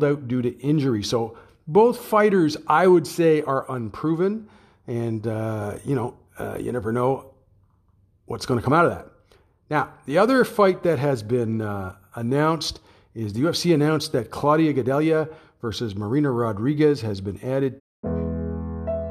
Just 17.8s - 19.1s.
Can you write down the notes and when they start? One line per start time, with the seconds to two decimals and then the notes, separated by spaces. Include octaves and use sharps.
18.03 E2 E3 G#3
18.87 E5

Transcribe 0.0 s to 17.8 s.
out due to injury. So Both fighters, I would say, are unproven. And, uh, you know, uh, you never know what's going to come out of that. Now, the other fight that has been uh, announced is the UFC announced that Claudia Gadelha versus Marina Rodriguez has been added